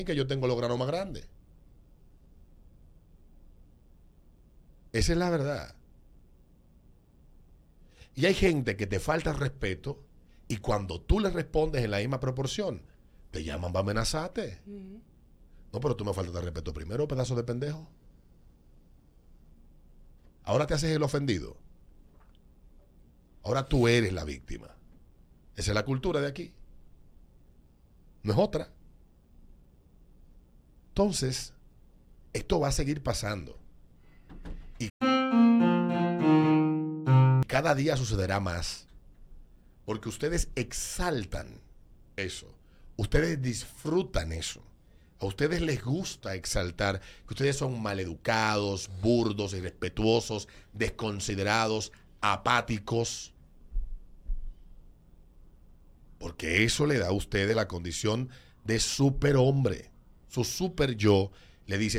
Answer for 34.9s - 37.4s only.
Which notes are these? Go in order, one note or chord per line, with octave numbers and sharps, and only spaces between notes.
C4
A#3
F3
F3
D#3
C3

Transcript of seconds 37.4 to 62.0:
cada día sucederá más. Porque ustedes exaltan eso. Ustedes disfrutan eso. A ustedes les gusta exaltar que ustedes son maleducados, burdos, irrespetuosos, desconsiderados, apáticos. Porque eso le da a ustedes la condición de superhombre. Su super yo le dice,